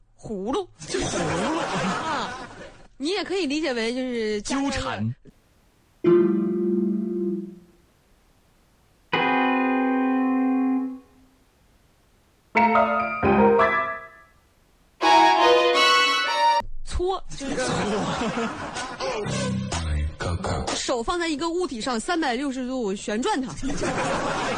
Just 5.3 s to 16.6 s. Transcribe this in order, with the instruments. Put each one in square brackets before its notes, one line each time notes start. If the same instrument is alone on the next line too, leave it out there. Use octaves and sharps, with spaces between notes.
[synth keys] F3 G3 A3 E4 F4
[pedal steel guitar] C4 F#4 G#4 B4
[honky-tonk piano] A3 A4 F5 A#5 C#7 E7
D5 E5 F5 D#6 F6
D7
C#2 G3 G#3 G5 D#7
A#4 C5
E5 D6 E6 G#6 A6 B6
[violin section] E4 F#4 G#5 A#5
F4 B4 D#5
C#6 E6 F#6 B6
D5 A#5